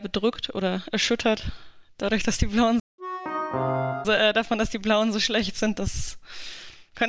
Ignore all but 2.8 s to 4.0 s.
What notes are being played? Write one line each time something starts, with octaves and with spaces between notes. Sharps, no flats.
F#4
D#4 D#5
C3 G#4 F5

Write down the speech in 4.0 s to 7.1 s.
so, äh, davon, dass die Blauen so schlecht sind. Das kann